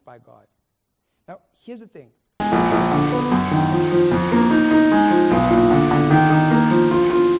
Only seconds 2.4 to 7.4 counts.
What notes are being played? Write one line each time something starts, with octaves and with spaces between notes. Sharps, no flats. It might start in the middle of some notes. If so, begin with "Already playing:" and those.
Already playing: G#3
A#1
A#1
D3
B3
F#2
D#3
F3
F3
F2
A#3
D#4
D#4
G#3
F3
B1
A#2
D3
D3
D#3
D#3
A#3
F3
F4
F4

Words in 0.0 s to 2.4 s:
by God. Now, here's the thing